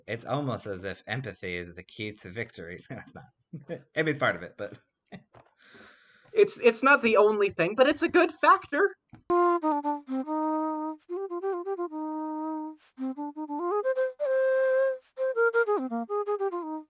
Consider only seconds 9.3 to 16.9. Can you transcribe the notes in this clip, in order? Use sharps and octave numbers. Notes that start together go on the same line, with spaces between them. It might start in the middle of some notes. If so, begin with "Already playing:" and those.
Already playing: F4
D#4
D4
D4
C4
D#4
F4
G4
F4
G4
F4
G4
F4
D#4
C4
D4
D#4
D4
F4
G#4
C5
C5
D5
C5
C5
A#4
A#4
G#4
C4
A#3
G#4
G#4
G4
F4
D#4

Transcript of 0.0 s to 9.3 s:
It's almost as if empathy is the key to victory. That's not. I mean, it's part of it, but it's it's not the only thing, but it's a good factor.